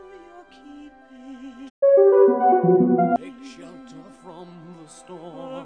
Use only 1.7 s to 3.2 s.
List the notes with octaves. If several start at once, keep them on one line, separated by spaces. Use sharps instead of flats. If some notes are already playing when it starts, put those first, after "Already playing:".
C#5
G4
B4
B3
F#5
F#4
F3
B3
F5